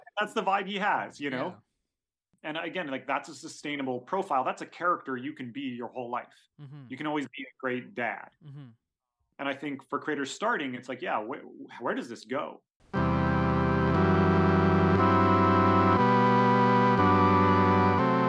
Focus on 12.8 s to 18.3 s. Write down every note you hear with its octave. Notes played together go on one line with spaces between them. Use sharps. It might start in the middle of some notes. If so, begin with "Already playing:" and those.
E2 C3 G3
F#2 E3 G3
G2 F#3 C4 E4
B2 G3 B3
G2 F#3 B3 D4
C3 F#3 A3 C4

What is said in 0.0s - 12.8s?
that's the vibe he has, you know. Yeah. And again, like that's a sustainable profile. That's a character you can be your whole life. Mm-hmm. You can always be a great dad. Mm-hmm. And I think for creators starting, it's like, yeah, wh- where does this go?